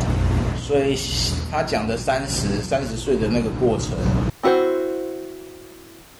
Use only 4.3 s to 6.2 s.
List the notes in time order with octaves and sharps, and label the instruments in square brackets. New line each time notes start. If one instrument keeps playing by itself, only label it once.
[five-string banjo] C4 E4 F#4 A#4 C5